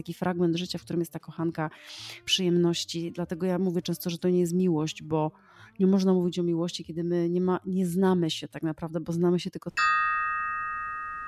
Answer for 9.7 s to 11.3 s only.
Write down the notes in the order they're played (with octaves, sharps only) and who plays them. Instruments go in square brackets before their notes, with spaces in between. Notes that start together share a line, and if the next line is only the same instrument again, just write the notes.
[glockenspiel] D#6 F6 G6 G#6 A#6 E7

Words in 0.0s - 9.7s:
taki fragment życia, w którym jest ta kochanka przyjemności. Dlatego ja mówię często, że to nie jest miłość, bo nie można mówić o miłości, kiedy my nie, ma, nie znamy się tak naprawdę, bo znamy się tylko